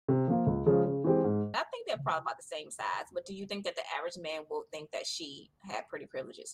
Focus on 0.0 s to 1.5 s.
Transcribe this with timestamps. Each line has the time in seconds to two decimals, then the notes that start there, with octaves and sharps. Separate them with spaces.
0.08 C3
0.28 F3 A#3 F4
0.47 C#2
0.66 C#3 F3 G#3
0.86 C#3
1.04 E3 G#3 C4 G4
1.24 G#2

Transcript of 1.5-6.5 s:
I think they're probably about the same size. But do you think that the average man will think that she had pretty privileges